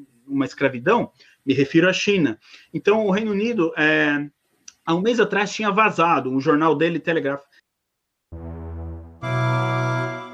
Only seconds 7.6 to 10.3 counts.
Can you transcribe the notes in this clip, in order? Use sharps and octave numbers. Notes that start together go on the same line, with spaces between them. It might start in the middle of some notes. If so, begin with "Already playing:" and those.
E2
B2 F#3 E4 F5 D6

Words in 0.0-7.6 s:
uma escravidão? Me refiro à China. Então, o Reino Unido, é, há um mês atrás, tinha vazado, um jornal dele, Telegraph,